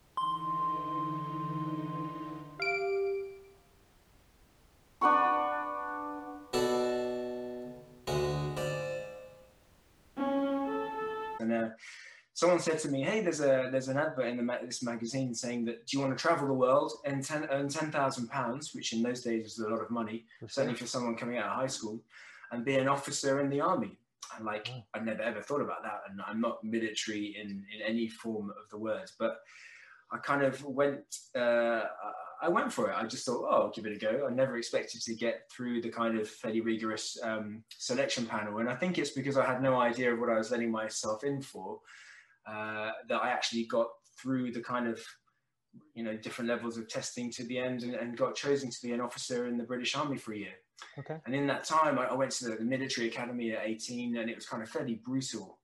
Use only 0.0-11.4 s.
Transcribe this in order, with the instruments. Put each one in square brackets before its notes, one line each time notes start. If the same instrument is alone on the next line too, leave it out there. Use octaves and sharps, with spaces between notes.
[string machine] D3 E3 D#4 [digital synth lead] C6
[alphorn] G4 [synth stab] F5 D7
[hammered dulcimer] D4 B4 F#5 C#6
[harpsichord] B2 F#4 A4 D5
D2 G#3 F#4
G#2 D5
[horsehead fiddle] C#4
A4
A4